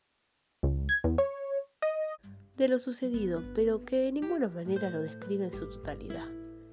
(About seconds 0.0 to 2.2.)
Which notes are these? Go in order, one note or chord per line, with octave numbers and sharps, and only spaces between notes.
C#2
G#6
E2
C#5
D#5